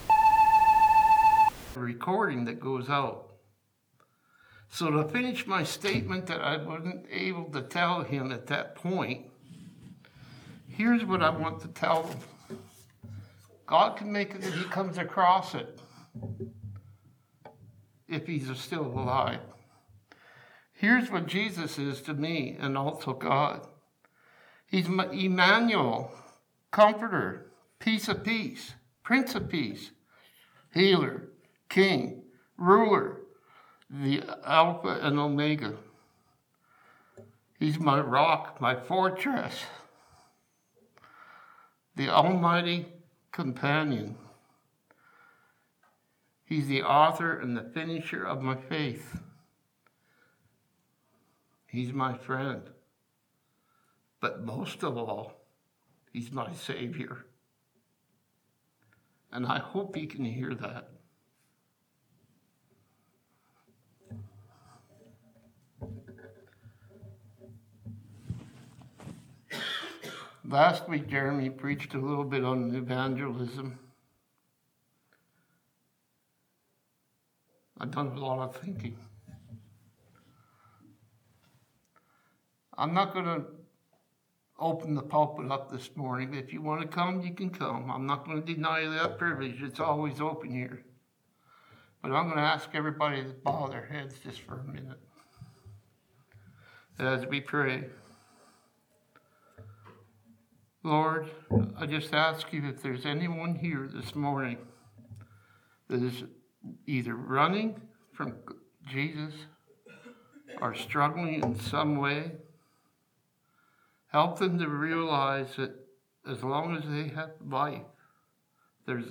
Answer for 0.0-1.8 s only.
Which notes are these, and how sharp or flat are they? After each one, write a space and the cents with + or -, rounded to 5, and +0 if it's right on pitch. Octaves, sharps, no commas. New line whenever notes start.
A5 -10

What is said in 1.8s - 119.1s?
recording that goes out. So to finish my statement that I wasn't able to tell him at that point, here's what I want to tell him. God can make it if he comes across it if he's still alive. Here's what Jesus is to me and also God. He's Emmanuel, comforter, peace of peace, prince of peace, healer, king, ruler, the Alpha and Omega. He's my rock, my fortress, the Almighty companion. He's the author and the finisher of my faith. He's my friend. But most of all, He's my Savior. And I hope He can hear that. Last week, Jeremy preached a little bit on evangelism. I've done a lot of thinking. I'm not going to open the pulpit up this morning. If you want to come, you can come. I'm not going to deny you that privilege. It's always open here. But I'm going to ask everybody to bow their heads just for a minute as we pray. Lord, I just ask you if there's anyone here this morning that is either running from Jesus or struggling in some way, help them to realize that as long as they have life, there's